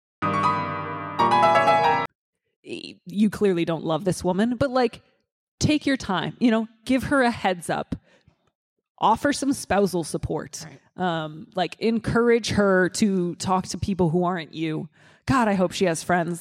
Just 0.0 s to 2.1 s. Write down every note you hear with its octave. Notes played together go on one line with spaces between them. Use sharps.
G2 D#3 G3 D#6
C#6
B5 D#6
A#2 G3 A#5 C#6
G#5 B5
E5 G#5
C#5 E5
E5 G#5
G5 A#5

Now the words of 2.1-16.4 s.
you clearly don't love this woman, but like, take your time, you know, give her a heads up offer some spousal support. Um, like encourage her to talk to people who aren't you. God, I hope she has friends